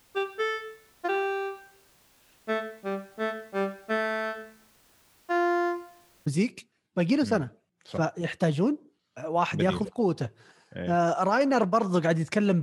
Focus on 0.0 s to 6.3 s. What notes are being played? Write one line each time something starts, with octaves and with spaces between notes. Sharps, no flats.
G4
A4
F4
G4
A3
G3
A3
G3
A3
F4